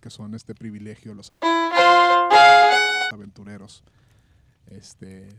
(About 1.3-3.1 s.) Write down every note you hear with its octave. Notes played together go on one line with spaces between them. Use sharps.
E4
F4 C5
G#4 F5
F#5